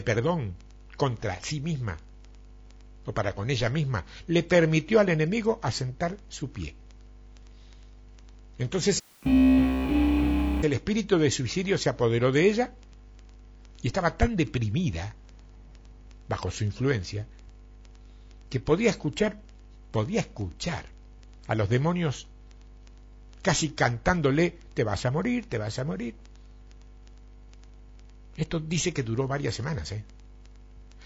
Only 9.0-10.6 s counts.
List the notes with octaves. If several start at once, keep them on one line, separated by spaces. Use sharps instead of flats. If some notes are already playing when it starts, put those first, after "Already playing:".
C2 C4
C3
C2 D4
C3